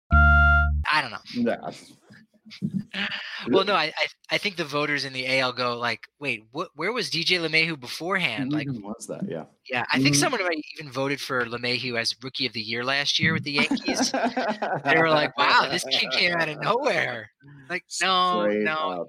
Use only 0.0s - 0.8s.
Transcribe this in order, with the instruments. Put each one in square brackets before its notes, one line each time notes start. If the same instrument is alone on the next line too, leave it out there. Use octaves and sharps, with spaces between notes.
[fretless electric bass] D2 [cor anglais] F5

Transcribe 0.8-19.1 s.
I don't know. Yeah well, no, I, I, I think the voters in the AL go like, wait, what? Where was DJ LeMahieu beforehand? Like, was that? Yeah, yeah. I think mm-hmm. someone even voted for LeMahieu as Rookie of the Year last year with the Yankees. they were like, wow, this kid came out of nowhere. Like, no, Straight no, up.